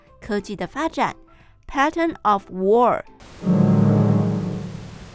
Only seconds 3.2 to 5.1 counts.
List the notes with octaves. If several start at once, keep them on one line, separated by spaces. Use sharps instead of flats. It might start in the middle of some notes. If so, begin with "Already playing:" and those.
A2 D3 D#3 F3 F#3 G#3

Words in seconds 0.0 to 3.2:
科技的发展，pattern of war